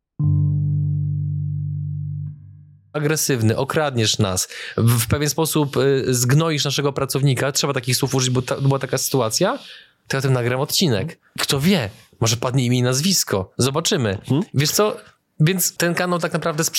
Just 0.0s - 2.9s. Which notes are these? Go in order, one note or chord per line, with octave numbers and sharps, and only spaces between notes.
G2 D3